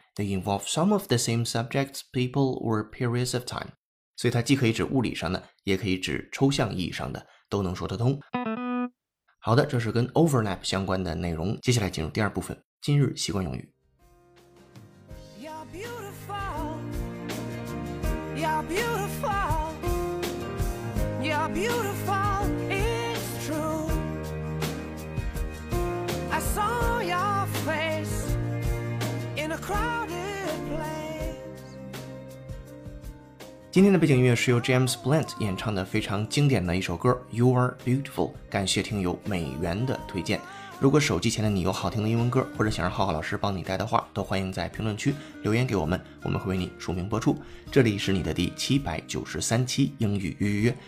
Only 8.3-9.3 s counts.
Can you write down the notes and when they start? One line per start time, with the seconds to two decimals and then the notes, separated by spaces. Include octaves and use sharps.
8.34 B3
8.46 A3
8.57 B3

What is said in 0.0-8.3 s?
They involve some of the same subjects, people, or periods of time. 所以它既可以指物理上的，也可以指抽象意义上的，都能说得通。